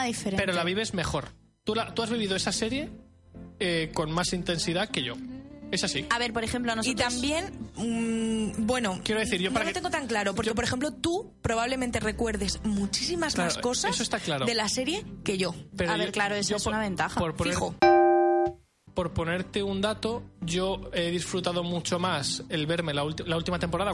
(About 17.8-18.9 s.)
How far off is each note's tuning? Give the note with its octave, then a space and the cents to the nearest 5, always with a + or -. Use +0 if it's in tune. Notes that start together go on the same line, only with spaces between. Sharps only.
F4 +0 D#5 -20 G5 +0